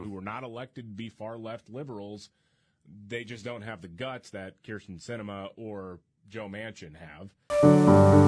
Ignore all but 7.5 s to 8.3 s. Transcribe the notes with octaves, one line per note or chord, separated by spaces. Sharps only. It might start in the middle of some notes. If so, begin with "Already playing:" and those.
Already playing: D5
D3 F#3
G2
D3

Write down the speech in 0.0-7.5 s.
who are not elected to be far left liberals, they just don't have the guts that Kyrsten Sinema or Joe Manchin have